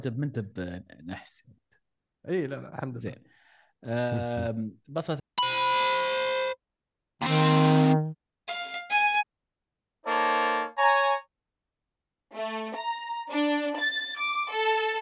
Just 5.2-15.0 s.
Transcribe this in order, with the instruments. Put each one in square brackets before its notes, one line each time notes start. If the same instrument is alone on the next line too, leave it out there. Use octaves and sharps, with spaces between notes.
[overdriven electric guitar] C5 B5
[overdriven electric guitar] D#2 C4 [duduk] D#3
[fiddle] F5
G#5
[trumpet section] A#3 D#4 A4 C5 C#5 A5
C#5 G#5 A#5
[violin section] A3
A#5
D4
A6
D6
A4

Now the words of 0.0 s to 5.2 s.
انت بنحس اي لا لا الحمد لله. زين. بس